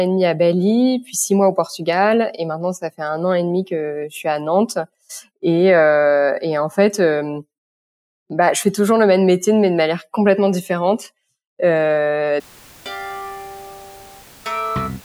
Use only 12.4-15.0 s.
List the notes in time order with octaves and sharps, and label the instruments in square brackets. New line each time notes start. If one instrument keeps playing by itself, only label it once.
[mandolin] G4 D5 F5
[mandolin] A3 A#4 D6 [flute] E6
[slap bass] C2 F2 B2